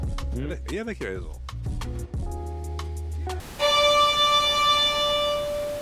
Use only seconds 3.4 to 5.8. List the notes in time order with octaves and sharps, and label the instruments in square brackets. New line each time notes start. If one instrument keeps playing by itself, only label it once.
[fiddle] D5 D6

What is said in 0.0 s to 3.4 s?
Et avec raison.